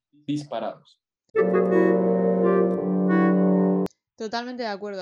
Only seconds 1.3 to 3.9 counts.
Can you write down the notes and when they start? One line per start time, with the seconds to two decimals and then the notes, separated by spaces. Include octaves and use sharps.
1.36 C2 A#2 F#3 G4 A4
1.53 F#4 G#4
1.70 E4 F#4
2.39 F4 G4
2.74 G2 D3 F#3
3.08 E4 F#4